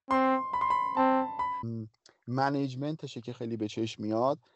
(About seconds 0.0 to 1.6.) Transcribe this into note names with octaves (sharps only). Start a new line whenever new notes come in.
C4 C6
B5
C6
B5
C4 A5
B5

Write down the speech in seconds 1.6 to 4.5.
منیجمنتشه که خیلی به چشم میاد.